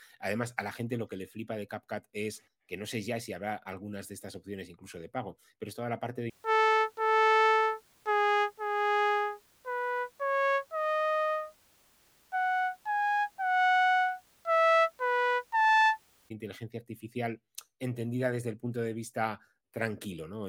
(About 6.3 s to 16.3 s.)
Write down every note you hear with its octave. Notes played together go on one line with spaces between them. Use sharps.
A4
A4
G#4
G#4
B4
C#5
D#5
F#5
G#5
F#5
E5
B4
A5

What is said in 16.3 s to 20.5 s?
inteligencia artificial entendida desde el punto de vista tranquilo, ¿no?